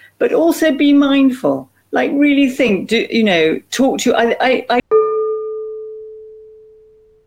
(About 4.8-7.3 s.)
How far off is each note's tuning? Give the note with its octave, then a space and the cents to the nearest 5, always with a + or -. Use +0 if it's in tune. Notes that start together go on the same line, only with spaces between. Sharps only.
A4 -20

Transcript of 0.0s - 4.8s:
but also be mindful like really think do you know talk to I, I i